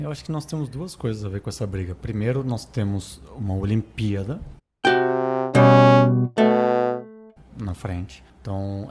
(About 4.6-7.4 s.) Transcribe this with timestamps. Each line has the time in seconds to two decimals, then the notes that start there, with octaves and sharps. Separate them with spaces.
4.85 C3 F#4 G5
5.55 B2 G3 C#4
6.38 B2 A3